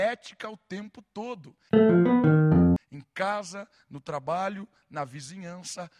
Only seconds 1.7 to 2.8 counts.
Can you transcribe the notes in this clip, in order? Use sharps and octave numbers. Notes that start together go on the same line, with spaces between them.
A3
F3
B3
D#3
F2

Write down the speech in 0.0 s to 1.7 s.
ética o tempo todo,